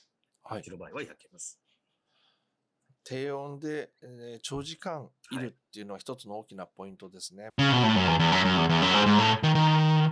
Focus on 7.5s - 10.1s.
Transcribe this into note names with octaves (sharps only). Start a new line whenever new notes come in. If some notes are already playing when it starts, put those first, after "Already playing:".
C#3
B2
A2
F#2
E2
E2
F#2
F#2
E2
E2
F#2
G#2
G#2
A2
D#3
D#3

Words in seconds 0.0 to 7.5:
はいうち。の場合は焼けます。低温で、えー長時間いるっていうのは一つの大きなポイントですね。